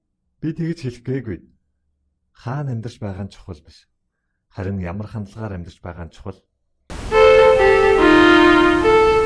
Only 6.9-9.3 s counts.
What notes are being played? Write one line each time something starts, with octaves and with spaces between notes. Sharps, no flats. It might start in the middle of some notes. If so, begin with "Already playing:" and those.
A4 C5
G4 A4
D#4 F4
A4